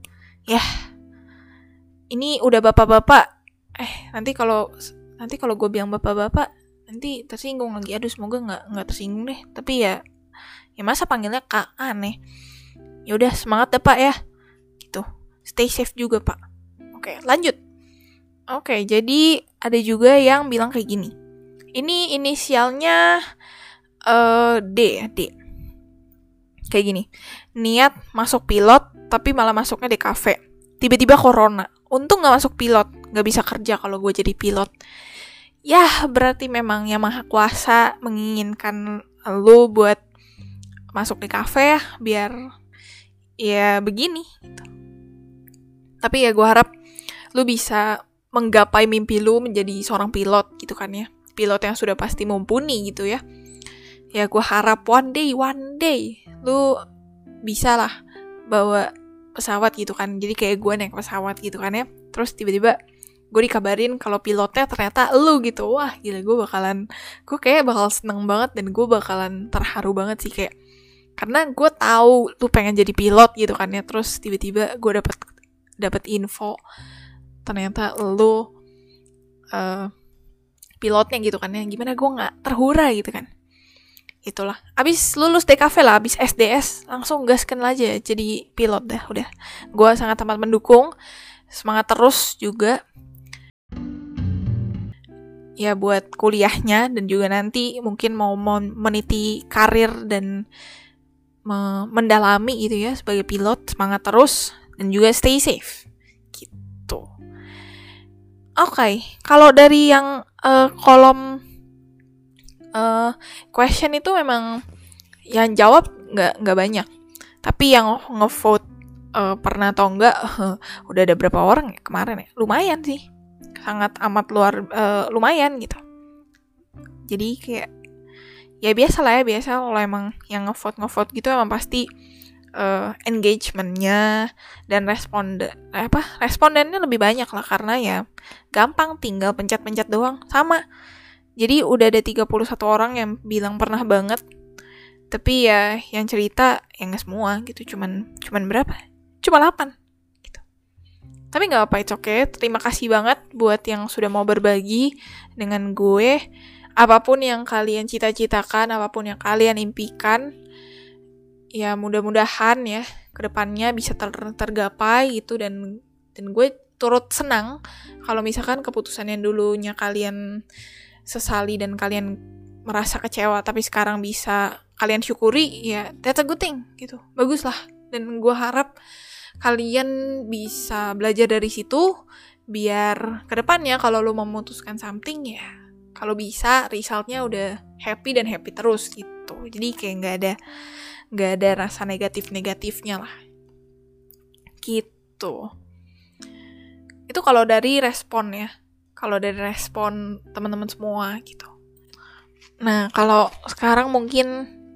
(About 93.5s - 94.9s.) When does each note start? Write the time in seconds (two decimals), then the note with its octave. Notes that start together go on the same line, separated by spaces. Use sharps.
93.72 B3 D4
94.17 B1 F#2
94.42 A#2 G3
94.74 G#1